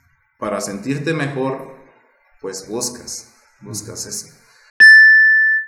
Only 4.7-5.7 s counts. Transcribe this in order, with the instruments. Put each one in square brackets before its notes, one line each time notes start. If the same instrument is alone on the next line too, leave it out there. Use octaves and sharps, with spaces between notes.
[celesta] A6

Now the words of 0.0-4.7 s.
para sentirte mejor, pues buscas, buscas eso.